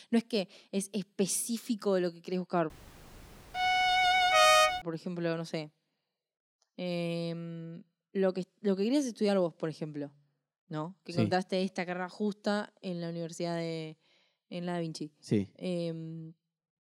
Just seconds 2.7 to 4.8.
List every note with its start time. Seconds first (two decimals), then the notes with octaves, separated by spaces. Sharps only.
3.57 F#5
4.33 D#5